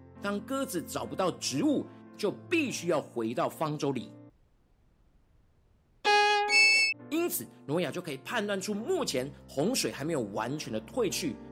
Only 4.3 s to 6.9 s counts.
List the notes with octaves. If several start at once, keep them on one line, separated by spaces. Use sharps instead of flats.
G#4
C#7 E7